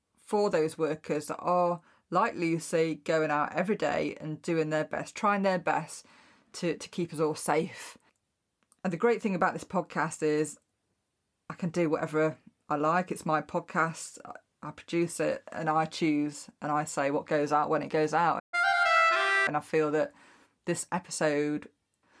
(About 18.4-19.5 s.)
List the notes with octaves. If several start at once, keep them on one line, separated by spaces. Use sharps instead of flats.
F5
G5
F5
E5
F4
G4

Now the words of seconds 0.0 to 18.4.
for those workers that are like Lucy going out every day and doing their best, trying their best to, to keep us all safe. And the great thing about this podcast is I can do whatever I like. It's my podcast. I produce it and I choose and I say what goes out when it goes out.